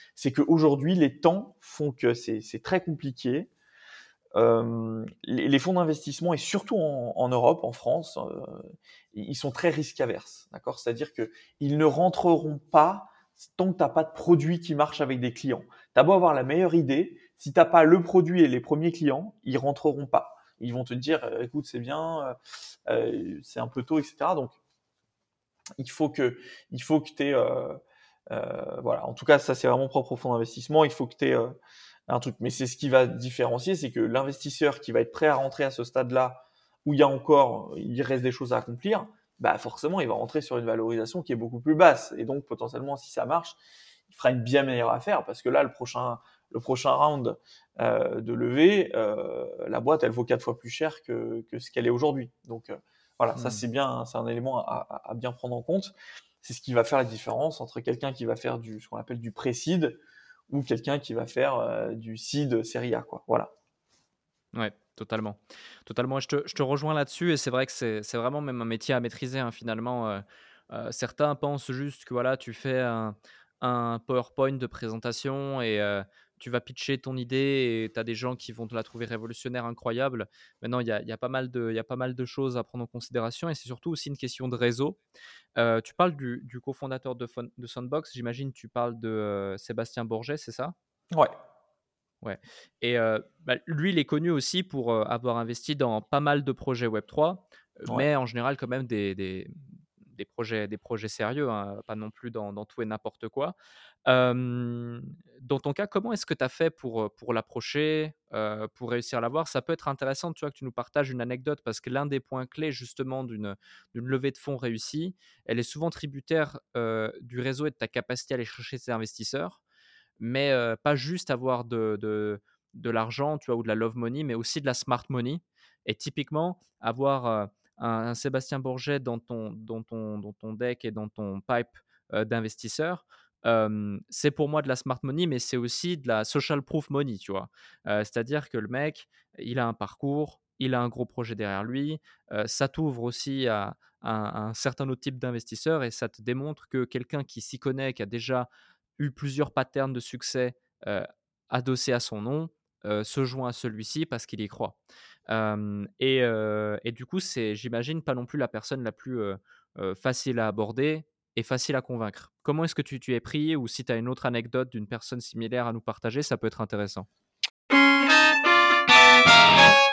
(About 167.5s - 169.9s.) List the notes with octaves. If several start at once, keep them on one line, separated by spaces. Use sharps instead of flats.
C#4 C6
D#4 A5
F4 D5
B3 E5 A5 D6
E2 G#3 F5 A#5
C#5 G#5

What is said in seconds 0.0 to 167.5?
c'est qu'aujourd'hui les temps font que c'est très compliqué. Euh, les, fonds d'investissement et surtout en, en, Europe, en France, euh, ils sont très risque averses, d'accord? C'est-à-dire que ils ne rentreront pas tant que t'as pas de produit qui marche avec des clients. T'as beau avoir la meilleure idée, si t'as pas le produit et les premiers clients, ils rentreront pas. Ils vont te dire, euh, écoute, c'est bien, euh, euh, c'est un peu tôt, etc. Donc, il faut que, il faut que t'aies, euh, euh, voilà. En tout cas, ça c'est vraiment propre au fonds d'investissement. Il faut que t'aies un truc. Mais c'est ce qui va différencier, c'est que l'investisseur qui va être prêt à rentrer à ce stade-là, où il y a encore, il reste des choses à accomplir, bah forcément, il va rentrer sur une valorisation qui est beaucoup plus basse. Et donc, potentiellement, si ça marche, il fera une bien meilleure affaire parce que là, le prochain, le prochain round euh, de levée, euh, la boîte, elle vaut quatre fois plus cher que, que ce qu'elle est aujourd'hui. Donc euh, voilà, ça hmm. c'est bien, c'est un élément à, à, bien prendre en compte. C'est ce qui va faire la différence entre quelqu'un qui va faire du ce qu'on appelle du pré-seed ou quelqu'un qui va faire euh, du seed série A, quoi. Voilà. Ouais, totalement. Totalement. Je te, je te rejoins là-dessus et c'est vrai que c'est vraiment même un métier à maîtriser hein, finalement. Euh, euh, certains pensent juste que voilà, tu fais un, un PowerPoint de présentation et tu vas pitcher ton idée et tu as des gens qui vont te la trouver révolutionnaire, incroyable. Maintenant, il y a, pas mal de, y a pas mal de choses à prendre en considération et c'est surtout aussi une question de réseau. Euh, tu parles du, cofondateur de, de Soundbox, j'imagine tu parles de euh, Sébastien Bourget, c'est ça? Ouais. Ouais. Et euh, bah, lui, il est connu aussi pour avoir investi dans pas mal de projets Web3, mais en général quand même des, des projets, des projets sérieux, hein, pas non plus dans, tout et n'importe quoi. dans ton cas, comment est-ce que tu as fait pour, pour l'approcher, pour réussir à l'avoir? Ça peut être intéressant, tu vois, que tu nous partages une anecdote, parce que l'un des points clés justement d'une levée de fonds réussie, elle est souvent tributaire du réseau et de ta capacité à aller chercher ces investisseurs, mais pas juste avoir de, de, de l'argent, ou de la love money, mais aussi de la smart money. Et typiquement, avoir un, Sébastien Bourget dans ton, dans, ton, dans ton deck et dans ton pipe euh, d'investisseurs, c'est pour moi de la smart money, mais c'est aussi de la social proof money, tu vois. Euh, c'est-à-dire que le mec, il a un parcours, il a un gros projet derrière lui, euh, ça t'ouvre aussi à, un certain autre type d'investisseurs et ça te démontre que quelqu'un qui s'y connaît, qui a déjà eu plusieurs patterns de succès adossés à son nom, se joint à celui-ci parce qu'il y croit et, du coup, c'est, j'imagine, pas non plus la personne la plus facile à aborder et facile à convaincre. Comment est-ce que tu, tu es pris ou si tu as une autre anecdote d'une personne similaire à nous partager, ça peut être intéressant.